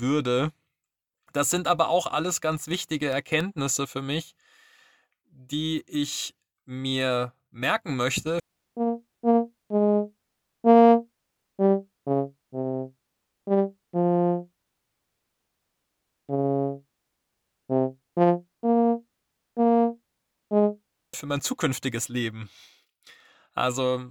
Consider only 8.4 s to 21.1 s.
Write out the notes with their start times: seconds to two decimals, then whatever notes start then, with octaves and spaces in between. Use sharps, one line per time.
8.77 A#3
9.25 A#3
9.72 G#3
10.66 A#3
11.59 G3
12.07 C#3
12.54 C3
13.48 G3
13.95 F3
16.30 C#3
17.70 C3
18.17 F3
18.64 A#3
19.58 A#3
20.52 G#3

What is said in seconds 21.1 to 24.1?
für mein zukünftiges Leben. Also